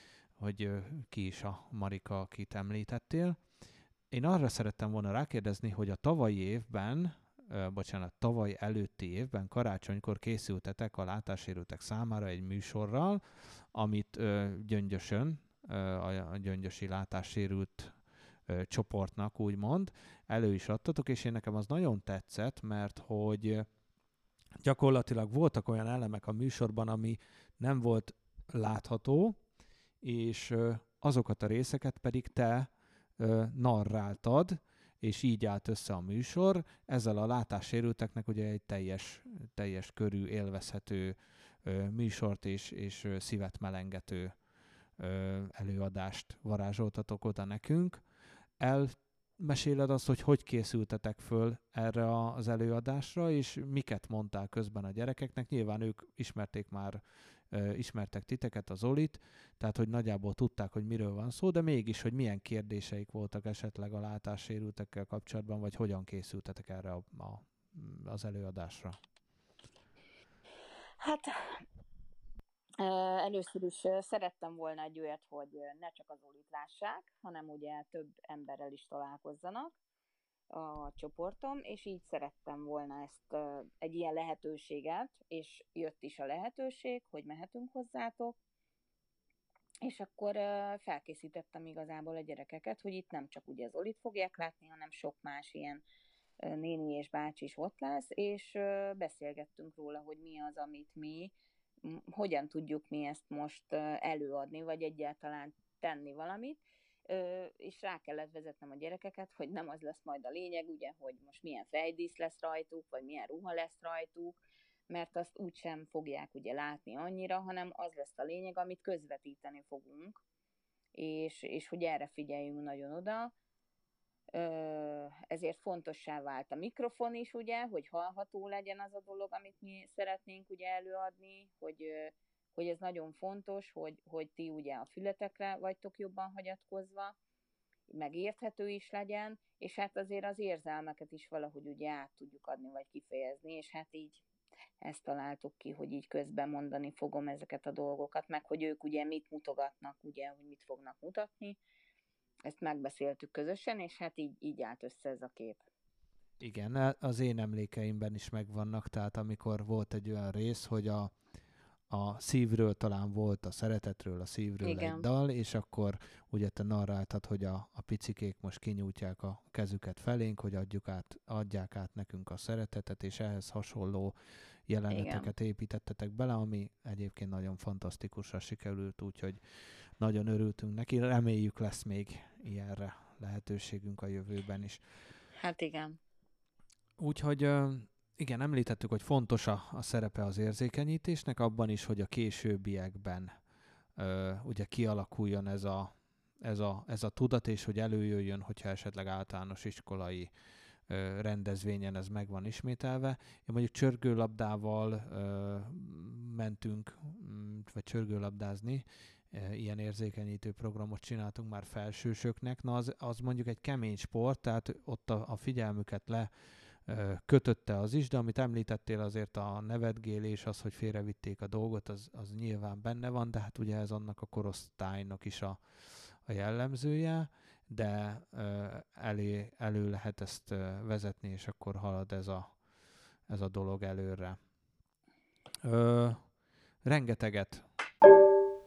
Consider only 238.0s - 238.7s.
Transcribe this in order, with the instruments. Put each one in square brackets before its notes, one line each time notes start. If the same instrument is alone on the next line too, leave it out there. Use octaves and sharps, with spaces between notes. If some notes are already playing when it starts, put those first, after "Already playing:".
[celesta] G4 D5 A5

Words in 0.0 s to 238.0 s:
hogy ki is a Marika, akit említettél. Én arra szerettem volna rákérdezni, hogy a tavalyi évben, bocsánat, tavaly előtti évben, karácsonykor készültetek a látássérültek számára egy műsorral, amit Gyöngyösön, a gyöngyösi látássérült csoportnak, úgymond, elő is adtatok, és én nekem az nagyon tetszett, mert hogy gyakorlatilag voltak olyan elemek a műsorban, ami nem volt látható, és azokat a részeket pedig te narráltad, és így állt össze a műsor. Ezzel a látássérülteknek ugye egy teljes, teljes körű, élvezhető műsort és, és szívet melengető előadást varázsoltatok oda nekünk elmeséled azt, hogy hogy készültetek föl erre az előadásra, és miket mondtál közben a gyerekeknek. Nyilván ők ismerték már, ismertek titeket, az Olit, tehát hogy nagyjából tudták, hogy miről van szó, de mégis, hogy milyen kérdéseik voltak esetleg a látássérültekkel kapcsolatban, vagy hogyan készültetek erre a, a, az előadásra. Hát Először is szerettem volna egy olyat, hogy ne csak az Olit lássák, hanem ugye több emberrel is találkozzanak a csoportom, és így szerettem volna ezt egy ilyen lehetőséget, és jött is a lehetőség, hogy mehetünk hozzátok, és akkor felkészítettem igazából a gyerekeket, hogy itt nem csak ugye az Olit fogják látni, hanem sok más ilyen néni és bácsi is ott lesz, és beszélgettünk róla, hogy mi az, amit mi hogyan tudjuk mi ezt most előadni, vagy egyáltalán tenni valamit, és rá kellett vezetnem a gyerekeket, hogy nem az lesz majd a lényeg, ugye, hogy most milyen fejdísz lesz rajtuk, vagy milyen ruha lesz rajtuk, mert azt úgysem fogják ugye látni annyira, hanem az lesz a lényeg, amit közvetíteni fogunk, és, és hogy erre figyeljünk nagyon oda. Ezért fontossá vált a mikrofon is, ugye, hogy hallható legyen az a dolog, amit mi szeretnénk ugye előadni, hogy, hogy ez nagyon fontos, hogy, hogy ti ugye a fületekre vagytok jobban hagyatkozva, megérthető is legyen, és hát azért az érzelmeket is valahogy ugye át tudjuk adni, vagy kifejezni, és hát így ezt találtuk ki, hogy így közben mondani fogom ezeket a dolgokat, meg hogy ők ugye mit mutogatnak, ugye, hogy mit fognak mutatni. Ezt megbeszéltük közösen, és hát így, így állt össze ez a kép. Igen, az én emlékeimben is megvannak, tehát amikor volt egy olyan rész, hogy a, a szívről talán volt, a szeretetről, a szívről Igen. egy dal, és akkor ugye te narráltad, hogy a, a picikék most kinyújtják a kezüket felénk, hogy adjuk át, adják át nekünk a szeretetet, és ehhez hasonló jeleneteket Igen. építettetek bele, ami egyébként nagyon fantasztikusra sikerült, úgyhogy nagyon örültünk neki, reméljük lesz még ilyenre lehetőségünk a jövőben is. Hát igen. Úgyhogy igen, említettük, hogy fontos a, a szerepe az érzékenyítésnek, abban is, hogy a későbbiekben ö, ugye kialakuljon ez a, ez, a, ez a tudat, és hogy előjöjjön, hogyha esetleg általános iskolai ö, rendezvényen ez meg van ismételve. Én mondjuk csörgőlabdával ö, mentünk, mm, vagy csörgőlabdázni, ilyen érzékenyítő programot csináltunk már felsősöknek, na az, az mondjuk egy kemény sport, tehát ott a, a figyelmüket le kötötte az is, de amit említettél azért a nevetgélés, az, hogy félrevitték a dolgot, az, az nyilván benne van, de hát ugye ez annak a korosztálynak is a, a jellemzője, de elé, elő lehet ezt vezetni, és akkor halad ez a, ez a dolog előre. Ö, rengeteget